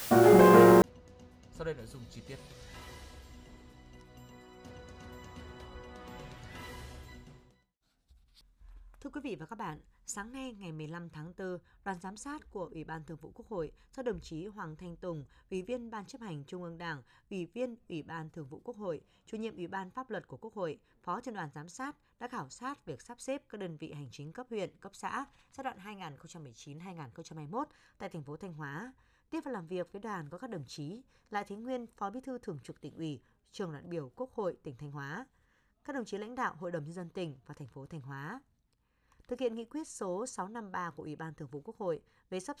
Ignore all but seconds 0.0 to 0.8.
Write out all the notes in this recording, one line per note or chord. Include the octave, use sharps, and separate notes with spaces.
A#2 F#4
G#4
F#3
C5
A#2 A#4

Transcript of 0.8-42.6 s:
Sau đây nội dung chi tiết. Thưa quý vị và các bạn, sáng nay ngày 15 tháng 4, đoàn giám sát của Ủy ban Thường vụ Quốc hội do đồng chí Hoàng Thanh Tùng, Ủy viên Ban chấp hành Trung ương Đảng, Ủy viên Ủy ban Thường vụ Quốc hội, Chủ nhiệm Ủy ban Pháp luật của Quốc hội, Phó trưởng đoàn giám sát đã khảo sát việc sắp xếp các đơn vị hành chính cấp huyện, cấp xã giai đoạn 2019-2021 tại thành phố Thanh Hóa. Tiếp và làm việc với đoàn có các đồng chí Lại Thế Nguyên, Phó Bí thư Thường trực tỉnh ủy, Trường đoàn biểu Quốc hội tỉnh Thanh Hóa, các đồng chí lãnh đạo Hội đồng nhân dân tỉnh và thành phố Thanh Hóa thực hiện nghị quyết số 653 của Ủy ban Thường vụ Quốc hội về sắp